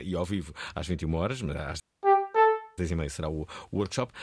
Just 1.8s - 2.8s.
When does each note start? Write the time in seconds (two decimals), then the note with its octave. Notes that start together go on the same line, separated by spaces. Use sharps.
2.04 G4
2.35 A4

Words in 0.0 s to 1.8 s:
e ao vivo às 21 horas, mas às